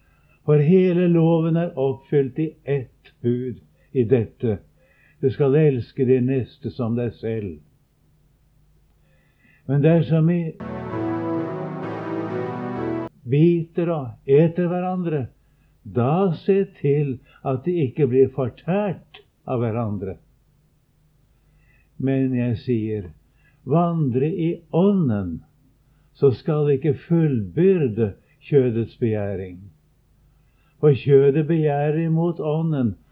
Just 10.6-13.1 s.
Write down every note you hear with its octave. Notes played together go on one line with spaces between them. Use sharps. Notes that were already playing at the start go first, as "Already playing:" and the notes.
Already playing: E2 B2 F#3 A3
A2 E3 B3 E4
C3 D#3 F#3
A2 E3 G3 D#4
B2 G3 B3 F#4
E2 B2 A3 E4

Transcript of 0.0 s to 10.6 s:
For hele loven er oppfylt i ett bud i dette. Du skal elske din neste som deg selv. Men dersom vi